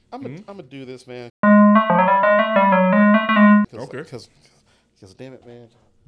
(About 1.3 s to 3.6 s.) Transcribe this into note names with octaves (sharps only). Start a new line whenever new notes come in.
G#3
A3
F3
F#3
G3
G#3
A3
G3
F#3
G#3
A3
A3
G#3